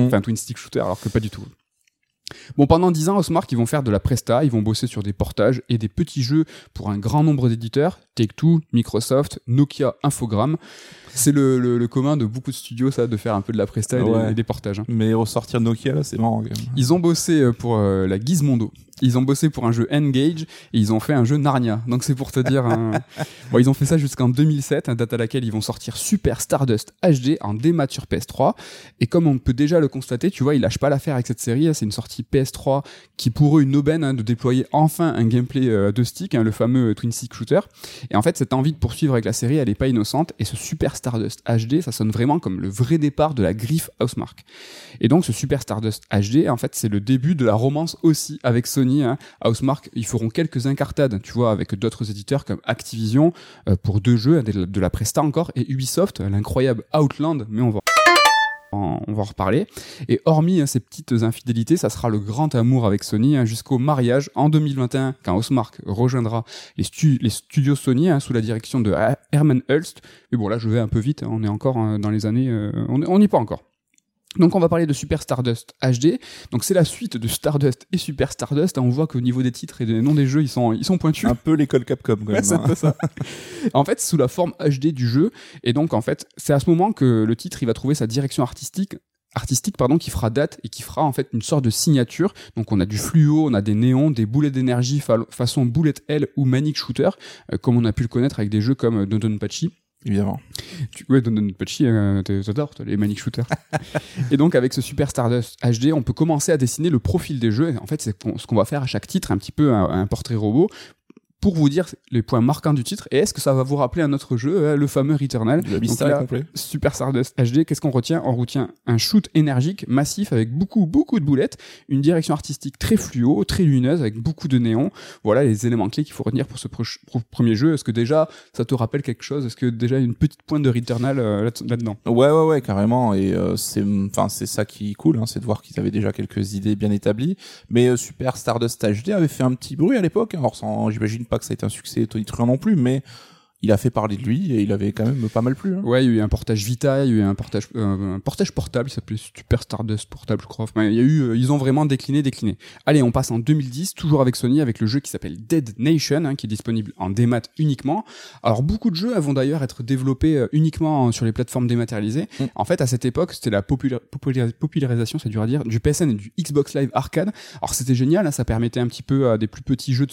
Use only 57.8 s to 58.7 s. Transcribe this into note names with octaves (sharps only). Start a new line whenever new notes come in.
E5
D#5
F4
D5
A5